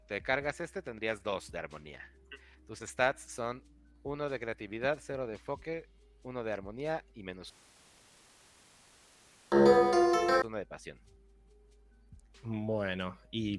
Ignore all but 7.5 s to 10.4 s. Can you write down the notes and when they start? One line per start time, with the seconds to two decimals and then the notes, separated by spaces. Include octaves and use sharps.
9.52 C#2
9.66 B3
9.93 F4
10.13 A4
10.29 C4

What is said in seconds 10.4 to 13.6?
uno de pasión. Bueno, y